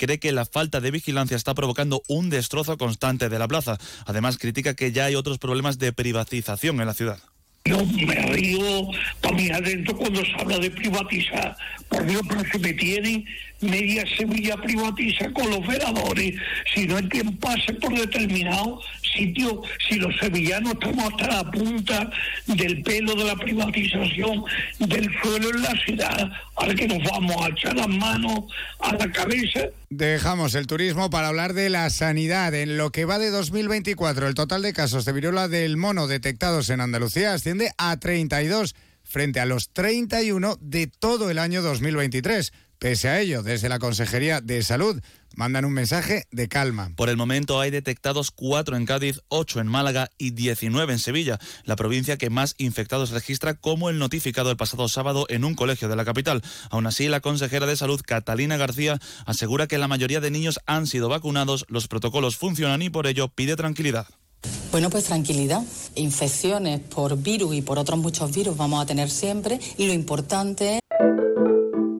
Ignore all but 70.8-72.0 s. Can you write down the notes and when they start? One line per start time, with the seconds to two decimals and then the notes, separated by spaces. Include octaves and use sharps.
70.91 E5
71.00 A3 E4 G4 B4 D5
71.18 A4 C5
71.36 A3 E4 G4 B4
71.46 A4
71.73 A3 E4 G4